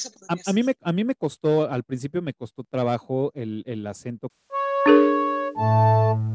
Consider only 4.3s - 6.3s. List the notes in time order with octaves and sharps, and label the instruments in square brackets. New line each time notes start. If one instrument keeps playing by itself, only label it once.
[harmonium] C#5
[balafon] D4 G#4 A#4
[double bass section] A2 [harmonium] A3 A5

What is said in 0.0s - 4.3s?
A, mí me, a mí me costó, al principio me costó trabajo el, el acento